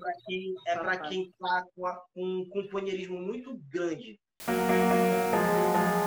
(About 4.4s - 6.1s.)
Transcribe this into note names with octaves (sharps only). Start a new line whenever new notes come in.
F#3 A#3
F#3 A#3
F#3 A#3
F#3
F3 G#3
F#3
F3 G#3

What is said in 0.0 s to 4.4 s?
para quem, é quem tá com, a- com um companheirismo muito grande.